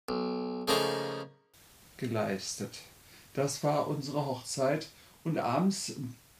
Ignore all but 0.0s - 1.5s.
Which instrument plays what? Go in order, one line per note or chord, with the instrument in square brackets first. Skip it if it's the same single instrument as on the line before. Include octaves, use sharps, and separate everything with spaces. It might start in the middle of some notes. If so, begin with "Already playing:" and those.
[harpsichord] B1
C#3 F3 A3 A#3 D#4 G#4